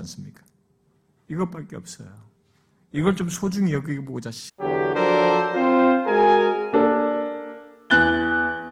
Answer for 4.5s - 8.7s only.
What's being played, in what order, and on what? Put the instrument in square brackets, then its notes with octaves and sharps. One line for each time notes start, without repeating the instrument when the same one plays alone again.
[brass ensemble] E2 D3 F#3 G4
F3 F#3 D4 A4 A#4 C5
C4 F4 C5
G#3 F#4 G#4 A#4 G#5
[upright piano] A#3 D4 A4
E2 F#6 A6 G7